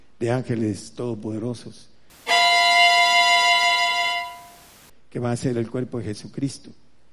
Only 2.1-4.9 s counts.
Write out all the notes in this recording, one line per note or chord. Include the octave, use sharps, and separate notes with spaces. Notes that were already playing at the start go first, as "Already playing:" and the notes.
F5 B5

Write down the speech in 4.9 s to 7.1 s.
que van a ser el cuerpo de Jesucristo